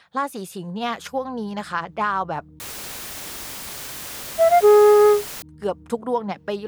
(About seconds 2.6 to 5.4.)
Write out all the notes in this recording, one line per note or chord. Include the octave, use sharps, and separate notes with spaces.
E5
F5
G#4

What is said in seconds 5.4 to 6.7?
เกือบทุกดวงเนี่ยไป